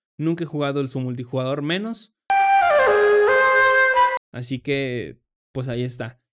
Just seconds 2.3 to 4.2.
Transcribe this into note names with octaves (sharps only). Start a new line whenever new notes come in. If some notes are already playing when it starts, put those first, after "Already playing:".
Already playing: G5
F5
D5
C5
G#4
C5
B5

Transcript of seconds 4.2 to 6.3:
Así que, pues ahí está.